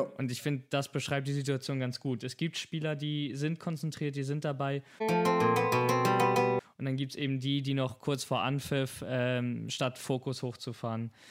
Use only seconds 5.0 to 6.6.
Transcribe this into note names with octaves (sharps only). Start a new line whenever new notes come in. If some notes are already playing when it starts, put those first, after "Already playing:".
Already playing: A3
F3
C4
A#2
B3
B2
C4
G3
B3
B3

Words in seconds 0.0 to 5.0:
Und ich finde, das beschreibt die Situation ganz gut. Es gibt Spieler, die sind konzentriert, die sind dabei.